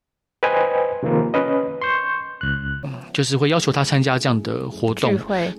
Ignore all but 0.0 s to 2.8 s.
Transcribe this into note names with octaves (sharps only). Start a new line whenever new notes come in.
B4 C5 D#5 G5 G#5
C3 D#3 F3 A#3 F4
C#4 B4 D#5
C6 C#6 G6
C#2 F#6